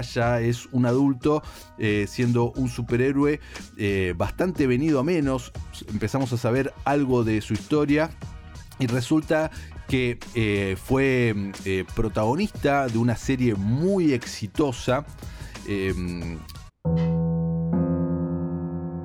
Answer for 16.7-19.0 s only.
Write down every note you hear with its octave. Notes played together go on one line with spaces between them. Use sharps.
E2
F2